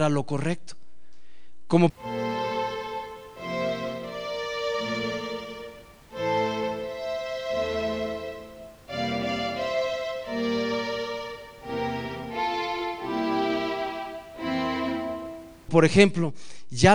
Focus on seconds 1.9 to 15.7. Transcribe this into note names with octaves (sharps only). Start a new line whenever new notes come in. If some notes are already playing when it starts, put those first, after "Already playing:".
A#2 G3 A#3 A4 C5
C3 F3 A#3 C5 E5
A#4 D5
A#2 F3 A3
A2 E3 A3 A4 C5
C5 E5
E2 E3 A3
F2 C3 E3 G3 A#3 D5 F5
D5 F5
C5 E5
A#2 G3 A#3 A#4 D5
E2 C3 E3 A#3 G4 A#4
F4 A4
C3 G3 A#3 E4 G4
F2 E3 A#3 C4 E4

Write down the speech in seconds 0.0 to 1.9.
era lo correcto. Como